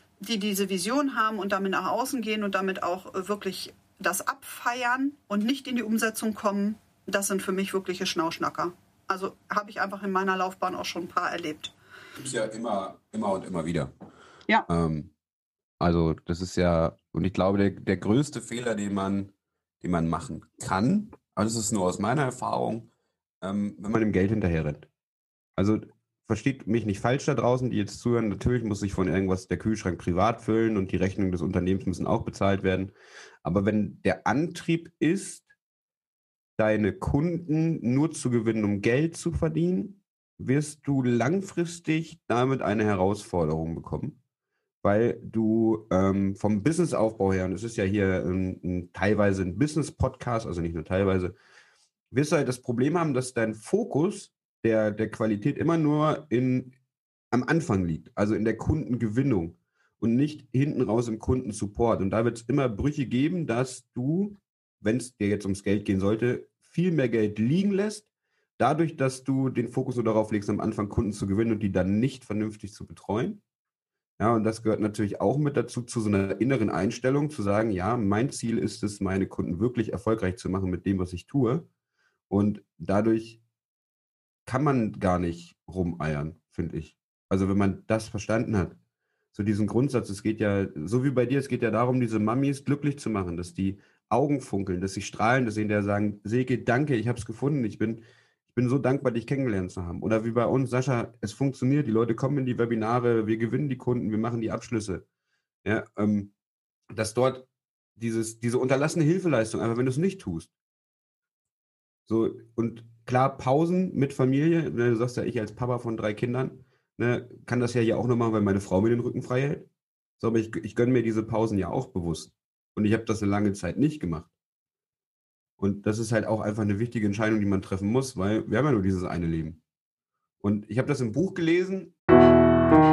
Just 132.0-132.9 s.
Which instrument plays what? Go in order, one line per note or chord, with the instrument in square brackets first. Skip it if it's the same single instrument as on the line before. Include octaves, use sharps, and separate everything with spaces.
[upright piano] E2 B2 E4 F#4
D#3